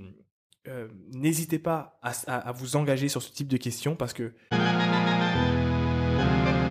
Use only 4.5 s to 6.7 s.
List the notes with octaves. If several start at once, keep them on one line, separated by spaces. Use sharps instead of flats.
A#2 F3 G#3 F#5 G#5
G5
F#5 G#5
G#5 A#5
A5 B5
G#5 A#5
G5 A5
E2 B2 G#3
D2 C3 F3 G#3 F#5 G#5
C5 D5